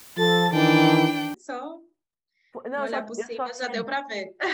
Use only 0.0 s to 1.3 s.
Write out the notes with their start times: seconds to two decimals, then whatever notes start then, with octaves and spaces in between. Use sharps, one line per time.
0.18 F3 A4 A6
0.53 D#3 E3 D4 G5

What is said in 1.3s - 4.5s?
Só não, olhar por cima já tinha, deu para ver.